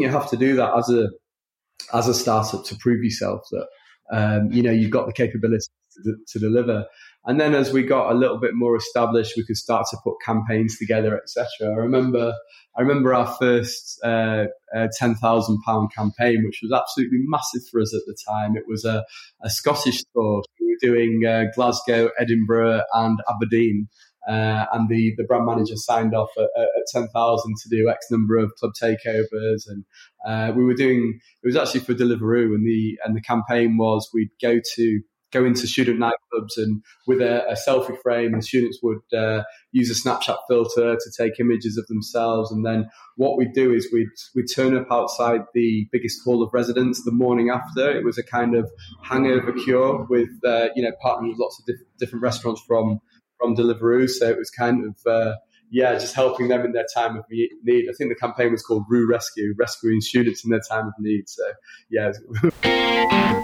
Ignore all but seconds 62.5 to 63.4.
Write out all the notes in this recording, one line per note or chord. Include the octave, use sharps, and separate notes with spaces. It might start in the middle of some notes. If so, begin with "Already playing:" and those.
A#3 C4 F4 A#4 C#7
A5 B6
C#2 A#2 G3
G2 A#3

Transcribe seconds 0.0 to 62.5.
you have to do that as a as a startup to prove yourself that um, you know, you've got the capability to, deliver. And then as we got a little bit more established, we could start to put campaigns together, etc. I remember, I remember our first uh, uh, ten thousand pound campaign, which was absolutely massive for us at the time. It was a, a Scottish store. We were doing uh, Glasgow, Edinburgh, and Aberdeen. Uh, and the, the brand manager signed off at, at 10,000 to do X number of club takeovers. And uh, we were doing, it was actually for Deliveroo and the, and the campaign was we'd go to, go into student nightclubs and with a, a selfie frame and students would uh, use a Snapchat filter to take images of themselves. And then what we'd do is we'd, we'd turn up outside the biggest hall of residence the morning after. It was a kind of hangover cure with, uh, you know, partnering with lots of diff- different restaurants from from Deliveroo. So it was kind of, uh, yeah, just helping them in their time of need. I think the campaign was called Roo Rescue, rescuing students in their time of need. So yeah, we